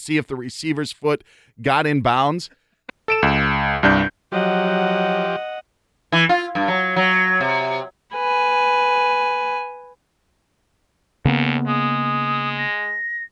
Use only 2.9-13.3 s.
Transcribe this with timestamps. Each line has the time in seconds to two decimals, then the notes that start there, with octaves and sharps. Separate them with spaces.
3.08 A4 D7 E7
3.22 C#2
3.83 C2 G2 D4 G6
4.32 F3 F#3 G4 D#5 F#5
6.12 E3
6.29 F4
6.55 G2
6.68 F#3
6.96 F#3
7.41 C3
8.15 B4 G#5
11.25 D#2 C#3 A#3 B3
11.67 G#3 D#6
12.57 A#6